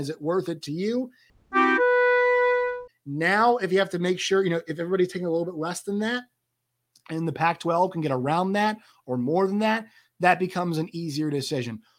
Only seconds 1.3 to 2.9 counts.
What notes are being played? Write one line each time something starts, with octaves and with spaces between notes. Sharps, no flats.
C4 E4 F#4 G4
B4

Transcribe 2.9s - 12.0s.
Now, if you have to make sure, you know, if everybody's taking a little bit less than that and the Pac 12 can get around that or more than that, that becomes an easier decision.